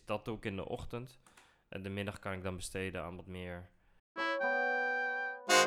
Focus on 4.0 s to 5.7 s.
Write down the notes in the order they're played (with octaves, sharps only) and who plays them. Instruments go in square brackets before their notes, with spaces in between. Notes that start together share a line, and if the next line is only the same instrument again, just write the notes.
[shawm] E4 [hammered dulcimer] C#5 A5
[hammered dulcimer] B3 A#5 [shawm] G5
[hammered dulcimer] D#3 D#4 [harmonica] G#3 F#4 F5 [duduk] C5